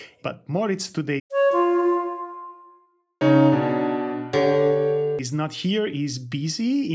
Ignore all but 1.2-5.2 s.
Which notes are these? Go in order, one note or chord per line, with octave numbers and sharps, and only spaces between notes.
C#5
F4
F4
C#3 D#4 C#5
B2 D4
D3 G4 C#5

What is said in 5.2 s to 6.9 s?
is not here. He's busy